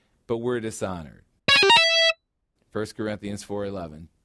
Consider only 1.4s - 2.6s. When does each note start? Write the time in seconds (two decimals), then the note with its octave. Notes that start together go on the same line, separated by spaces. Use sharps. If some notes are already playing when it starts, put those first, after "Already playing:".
1.49 C#5
1.56 G#5
1.63 G4
1.70 A#5
1.77 E5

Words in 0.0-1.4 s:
but we're dishonored